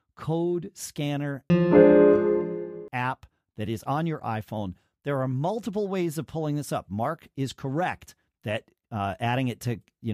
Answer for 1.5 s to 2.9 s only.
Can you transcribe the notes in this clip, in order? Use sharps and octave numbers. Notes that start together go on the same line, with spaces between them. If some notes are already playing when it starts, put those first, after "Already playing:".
Already playing: F3
G#3 D4 G#4 C5